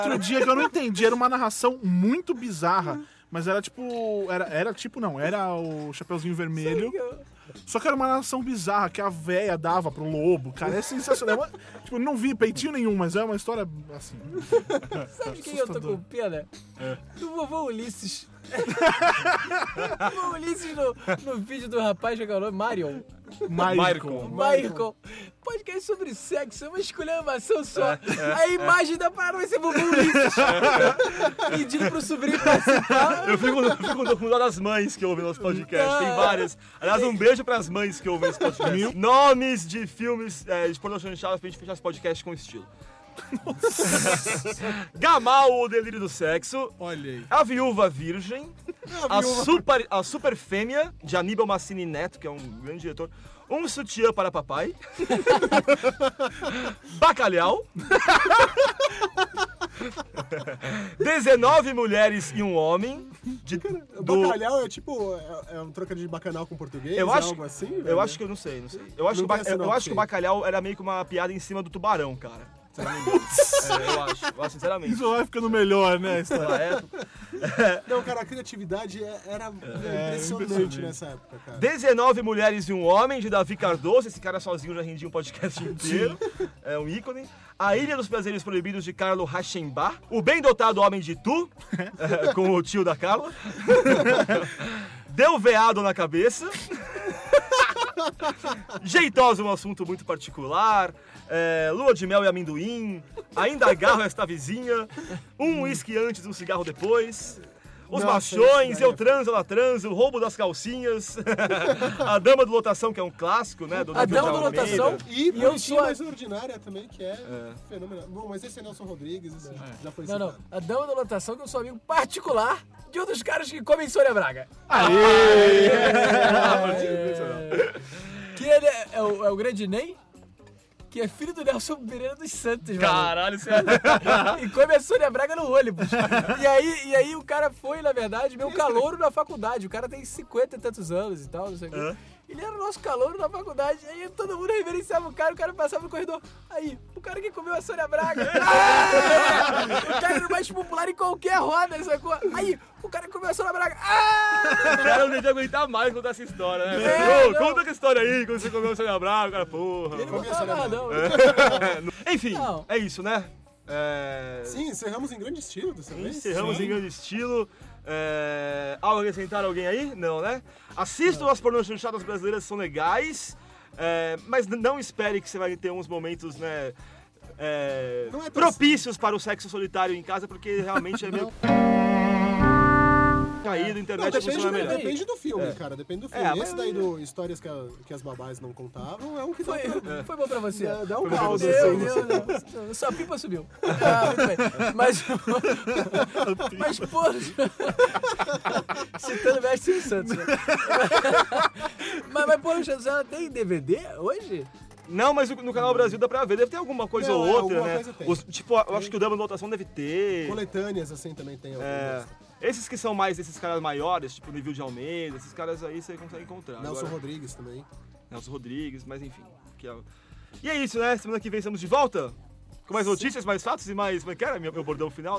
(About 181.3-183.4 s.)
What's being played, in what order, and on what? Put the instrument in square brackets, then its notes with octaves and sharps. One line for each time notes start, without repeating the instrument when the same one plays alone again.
[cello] G3 [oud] A#3 C#4
[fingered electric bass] D1 C3 [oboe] D4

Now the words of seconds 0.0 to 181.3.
outro dia que eu não entendi, era uma narração muito bizarra. Mas era tipo. Era, era tipo, não, era o Chapeuzinho Vermelho. Só que era uma narração bizarra que a véia dava pro lobo, cara. É sensacional. É tipo, não vi peitinho nenhum, mas é uma história assim. Sabe de quem eu tô com pena? Do vovô Ulisses. vovô Ulisses no, no vídeo do rapaz, que é o nome? Marion. Michael. Michael. Podcast sobre sexo, é uma esculhambação só. A imagem da parada vai ser vovô Ulisses. Pedindo pro sobrinho participar. Eu fico, eu fico com dó das mães que ouvem nosso podcast. Tem várias. Aliás, um beijo pras mães que ouvem esse podcast. Nomes de filmes é, de pornô chanchada pra gente fechar esse podcast com estilo. Gamal, o delírio do sexo. Olha aí. A viúva virgem. A, super, a super fêmea, de Aníbal Massini Neto, que é um grande diretor. Um sutiã para papai. Bacalhau. 19 mulheres e um homem. De, do- bacalhau é tipo. É, é um trocadilho de bacanal com português? eu é acho, algo assim? eu velho? acho que eu não sei, não sei. Eu acho, Não que, o ba- a eu, eu acho que o bacalhau era meio que uma piada em cima do tubarão, cara. É, eu acho, eu acho sinceramente. Isso vai ficando melhor, né? a história. Naquela época. Não, cara, a criatividade é- era impressionante, impressionante. nessa época, cara. 19 mulheres e um homem, de Davi Cardoso. Esse cara sozinho já rendia um podcast inteiro. É um ícone. A Ilha dos Prazeres Proibidos, de Carlo Rachenbach. O Bem Dotado Homem de Tu, é, com o tio da Carla. Deu veado na cabeça. Jeitosa, um assunto muito particular. É, lua de mel e amendoim. Ainda agarro esta vizinha. Um uísque antes, um cigarro depois. Os Nossa, machões, eu transo, ela transa, o roubo das calcinhas. a dama do lotação, que é um clássico, né? Do A do dama do lotação. E, E eu sou a- mais ordinária também, que é, fenomenal. Bom, mas esse é Nelson Rodrigues, esse já foi Não, não. citado. A dama da lotação, que eu sou amigo particular de um dos caras que comem Sônia Braga. Que ele é, é o, é o grande Ney, que é filho do Nelson Pereira dos Santos, mano. Caralho, você é... e come a Braga no ônibus. E aí, e aí o cara foi, na verdade, meu calouro na faculdade. O cara tem 50 e tantos anos e tal, não sei o quê. Ele era o nosso calouro na faculdade. Aí todo mundo reverenciava o cara, o cara passava no corredor. Aí, o cara que comeu a Sônia Braga. Ah! O cara era o mais popular em qualquer roda, sacou? Aí, o cara que comeu a Sônia Braga. Ah! O cara não devia aguentar mais contar essa história, né? É, Ô, não. conta essa história aí, quando você comeu o Sônia Braga, o cara, porra. Ele não nada, não. Enfim, Não. é isso, né? É... Sim, encerramos em grande estilo dessa vez. Encerramos em grande estilo. É... Algo acrescentar alguém aí? Não, né? Assistam as pornôs chanchadas brasileiras, são legais. é, Mas não espere que você vai ter uns momentos, né? É, Não é propícios para o sexo solitário em casa, porque realmente é meio Não